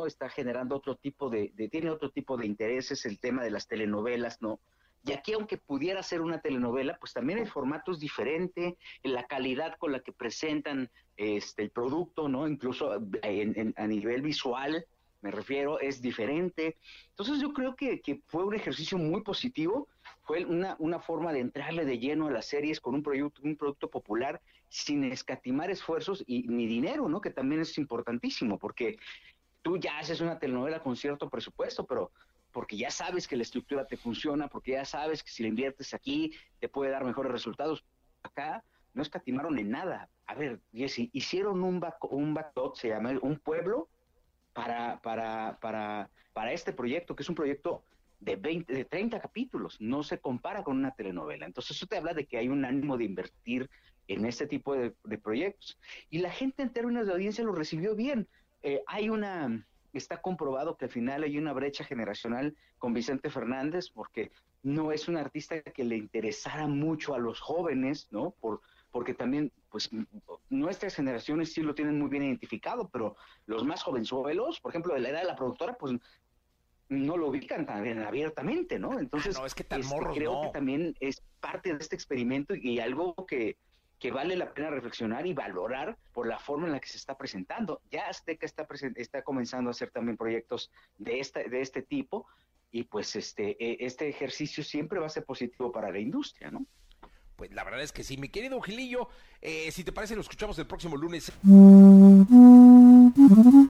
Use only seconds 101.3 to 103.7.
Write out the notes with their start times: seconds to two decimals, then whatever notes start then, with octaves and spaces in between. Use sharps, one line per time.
101.44 G3
102.30 B3
103.17 C#4
103.29 G3
103.36 A3
103.44 B3
103.52 C#4